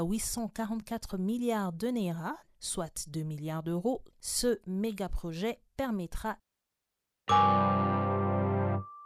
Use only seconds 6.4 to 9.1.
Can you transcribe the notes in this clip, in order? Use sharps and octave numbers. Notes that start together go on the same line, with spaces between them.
G2 C3 F3 G3 A#4 G#5 C#6 D6